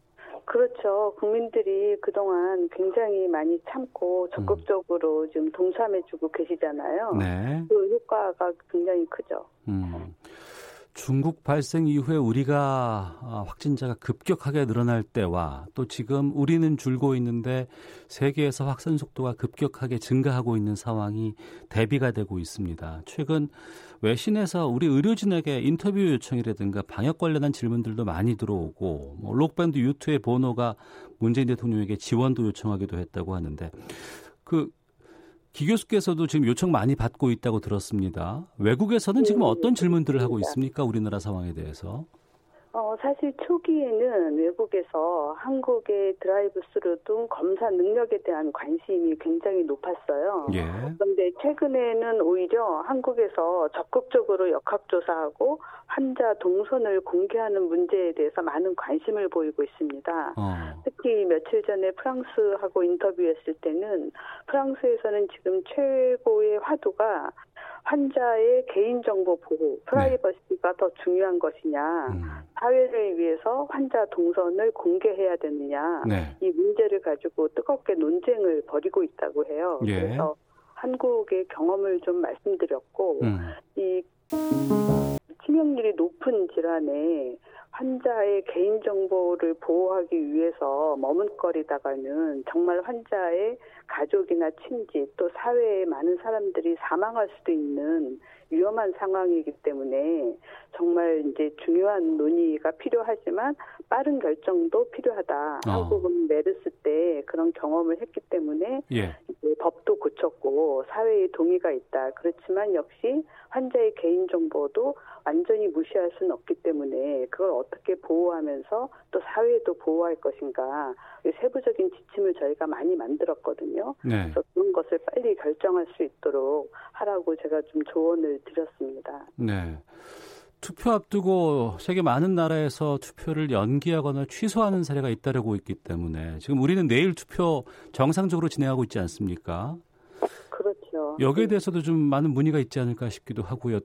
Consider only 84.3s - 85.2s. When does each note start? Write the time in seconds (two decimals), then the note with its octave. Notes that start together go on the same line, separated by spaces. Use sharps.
84.32 D#4
84.51 C#3
84.70 G#3
84.88 C#2